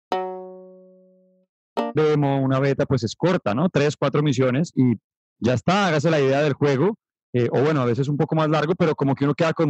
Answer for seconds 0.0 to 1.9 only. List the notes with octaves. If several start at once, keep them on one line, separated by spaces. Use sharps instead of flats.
F#3
A#3 D4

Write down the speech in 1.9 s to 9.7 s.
demo, una beta, pues es corta, ¿no? Tres, cuatro misiones y ya está, hágase la idea del juego. Eh, o bueno, a veces un poco más largo, pero como que uno queda con